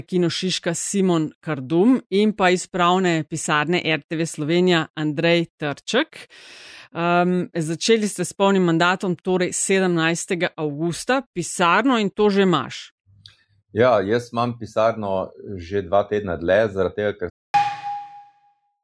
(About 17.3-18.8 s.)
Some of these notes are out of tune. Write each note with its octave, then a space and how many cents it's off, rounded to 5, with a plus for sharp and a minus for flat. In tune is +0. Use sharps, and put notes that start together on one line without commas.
G#5 -30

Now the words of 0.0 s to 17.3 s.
Kino Šiška Simon Kardum in pa iz pravne pisarne RTV Slovenija Andrej Trček. Um, začeli ste s polnim mandatom, torej 17. augusta, pisarno in to že imaš. Ja, jaz imam pisarno že dva tedna dlje, zaradi tega, ker